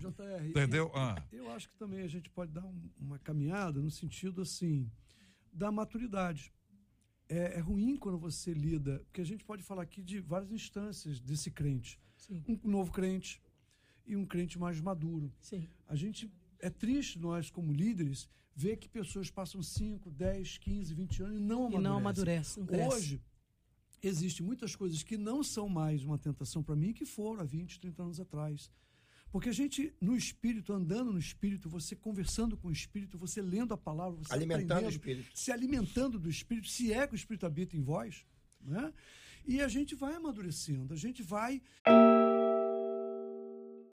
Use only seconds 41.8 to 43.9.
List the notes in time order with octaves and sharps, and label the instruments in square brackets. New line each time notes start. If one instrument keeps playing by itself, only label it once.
[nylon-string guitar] A#3 G4 [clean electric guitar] E5